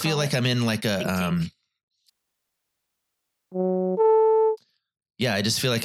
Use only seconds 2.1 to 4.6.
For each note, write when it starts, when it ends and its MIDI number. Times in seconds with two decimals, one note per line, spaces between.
3.54 3.96 54
3.97 4.51 69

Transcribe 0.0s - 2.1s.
feel like I'm in like a um